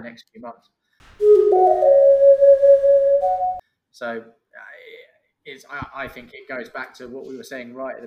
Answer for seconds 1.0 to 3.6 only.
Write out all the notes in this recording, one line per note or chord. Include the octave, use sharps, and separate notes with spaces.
G#4
F#4
F#5
D#5
C#5
F#5